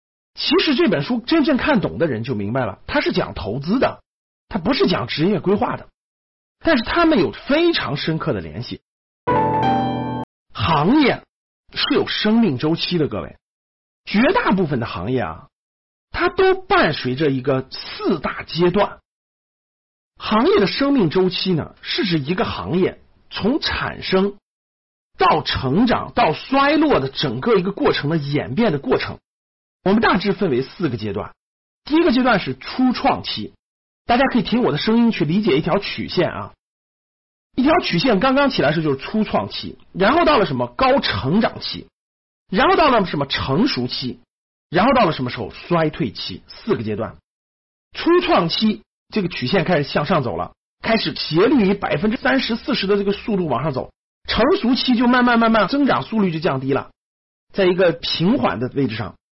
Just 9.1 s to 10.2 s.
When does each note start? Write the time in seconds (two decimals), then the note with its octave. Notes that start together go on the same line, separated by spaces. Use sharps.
9.27 E2 B2 A3 D4 B4
9.35 A5
9.54 A5
9.62 E2 B2 A3 D4 G5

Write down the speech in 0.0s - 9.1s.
其实这本书真正看懂的人就明白了，它是讲投资的，它不是讲职业规划的。但是他们有非常深刻的联系。